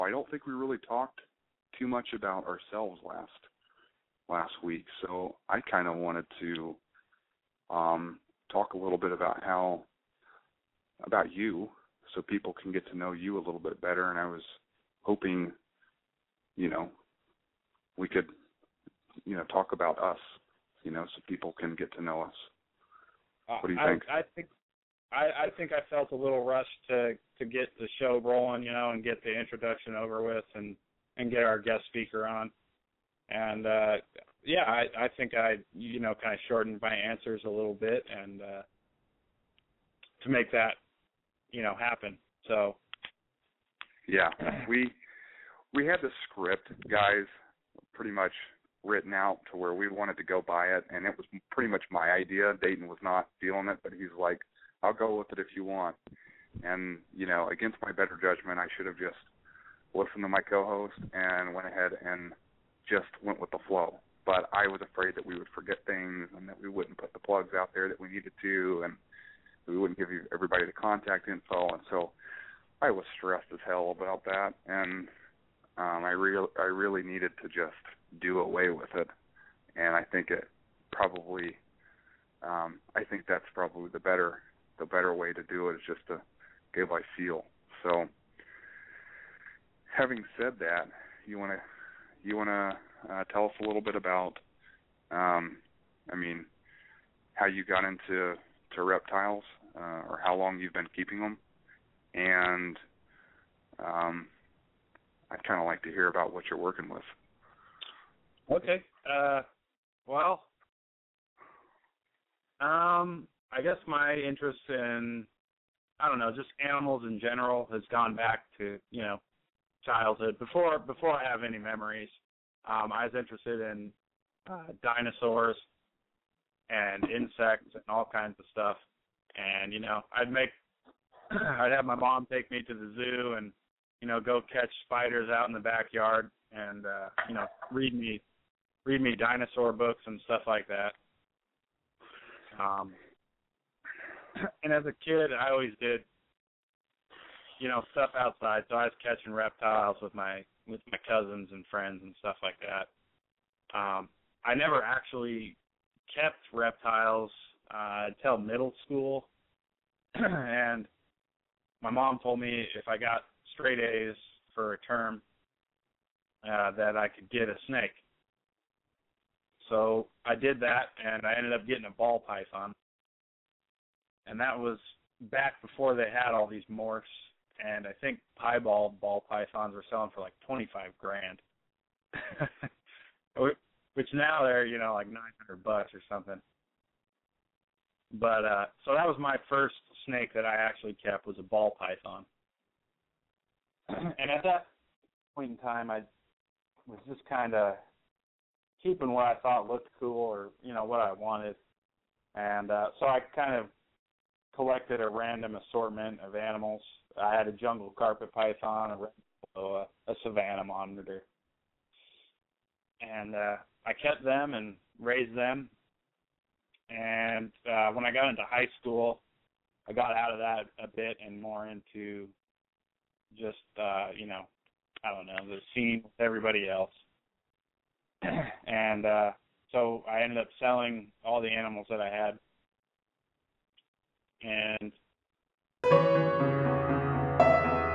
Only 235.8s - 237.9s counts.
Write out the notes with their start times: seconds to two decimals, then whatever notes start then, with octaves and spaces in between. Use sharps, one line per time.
235.84 B4
235.91 E3 C#5
236.15 E3
236.40 C#3
236.65 E2
236.89 C#3
237.14 E2
237.40 E2 E5
237.64 E2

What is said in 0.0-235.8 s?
I don't think we really talked too much about ourselves last last week. So I kind of wanted to um, talk a little bit about how about you, so people can get to know you a little bit better. And I was hoping, you know, we could, you know, talk about us, you know, so people can get to know us. What do you I, think? I think I, I think I felt a little rushed to to get the show rolling, you know, and get the introduction over with and and get our guest speaker on. And uh yeah, I I think I you know kind of shortened my answers a little bit and uh to make that you know happen. So yeah, we we had the script, guys, pretty much written out to where we wanted to go by it, and it was pretty much my idea. Dayton was not feeling it, but he's like, I'll go with it if you want. And you know, against my better judgment, I should have just listened to my co-host and went ahead and just went with the flow. But I was afraid that we would forget things and that we wouldn't put the plugs out there that we needed to, and we wouldn't give everybody the contact info. And so I was stressed as hell about that, and um, I real I really needed to just do away with it. And I think it probably, um, I think that's probably the better the better way to do it is just to go by feel. So having said that, you want to you want to uh, tell us a little bit about, um, I mean, how you got into to reptiles, uh, or how long you've been keeping them, and um, I'd kind of like to hear about what you're working with. Okay. Uh, well, um, I guess my interest in I don't know, just animals in general has gone back to you know childhood before before I have any memories. Um, I was interested in uh, dinosaurs and insects and all kinds of stuff. And you know, I'd make I'd have my mom take me to the zoo and you know go catch spiders out in the backyard and uh, you know read me read me dinosaur books and stuff like that. Um, and as a kid, I always did you know stuff outside. So I was catching reptiles with my with my cousins and friends and stuff like that. Um, I never actually kept reptiles uh, until middle school, and my mom told me if I got straight A's for a term uh, that I could get a snake. So I did that, and I ended up getting a ball python, and that was back before they had all these morphs and I think piebald ball pythons were selling for like twenty five grand, which now they're you know like nine hundred bucks or something. But uh so that was my first snake that I actually kept was a ball python, and at that point in time, I was just kind of keeping what I thought looked cool or you know what I wanted, and uh so I kind of collected a random assortment of animals I had a jungle carpet python, a, a, a monitor, and uh, I kept them and raised them. And uh, when I got into high school, I got out of that a bit and more into just uh, you know, I don't know, the scene with everybody else. and uh so I ended up selling all the animals that I had. And